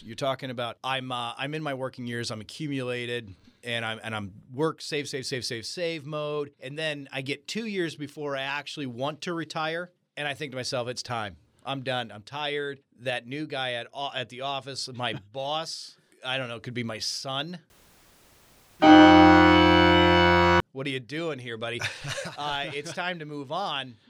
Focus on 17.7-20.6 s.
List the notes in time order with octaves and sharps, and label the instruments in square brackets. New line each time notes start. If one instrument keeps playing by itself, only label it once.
[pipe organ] F2 F#5 [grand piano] D#4 G5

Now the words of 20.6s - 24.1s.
What are you doing here, buddy? uh, it's time to move on.